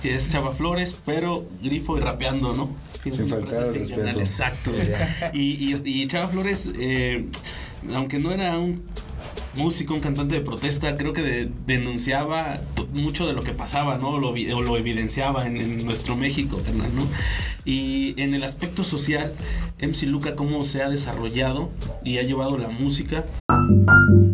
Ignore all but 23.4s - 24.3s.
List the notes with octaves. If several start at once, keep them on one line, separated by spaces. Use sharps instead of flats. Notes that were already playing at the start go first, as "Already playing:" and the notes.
G1 E6
G2 F3
G1 F6
G2 F3